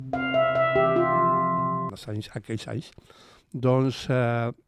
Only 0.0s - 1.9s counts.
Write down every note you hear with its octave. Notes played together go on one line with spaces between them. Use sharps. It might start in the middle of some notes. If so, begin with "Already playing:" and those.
Already playing: C3
C4 F5
C3 E5
C3 E5
E3 G4
C3 F4
F3
F3
C3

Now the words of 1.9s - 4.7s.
els anys, aquells anys. Doncs eh,